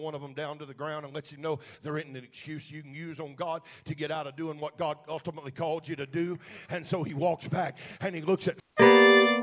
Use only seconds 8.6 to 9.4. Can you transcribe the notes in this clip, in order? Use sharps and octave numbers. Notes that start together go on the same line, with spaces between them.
A#3 B3 G4 D5 A6 C7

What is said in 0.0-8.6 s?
one of them down to the ground and lets you know there isn't an excuse you can use on God to get out of doing what God ultimately called you to do. And so he walks back and he looks at